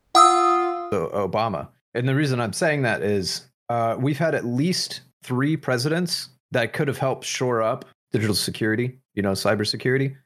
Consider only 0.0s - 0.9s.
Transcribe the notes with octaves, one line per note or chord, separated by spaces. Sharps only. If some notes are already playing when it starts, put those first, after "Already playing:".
F4 F#5 D#6 E6